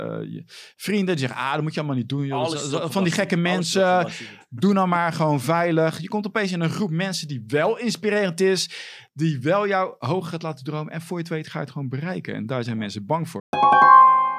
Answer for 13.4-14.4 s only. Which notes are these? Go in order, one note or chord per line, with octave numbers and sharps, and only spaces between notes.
G#5
C#6
G5
C6